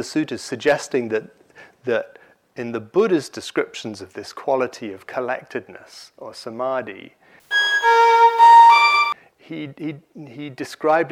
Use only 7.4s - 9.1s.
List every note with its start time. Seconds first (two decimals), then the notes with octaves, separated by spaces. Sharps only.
7.52 G#6
7.83 A#4
8.40 A#5
8.72 D6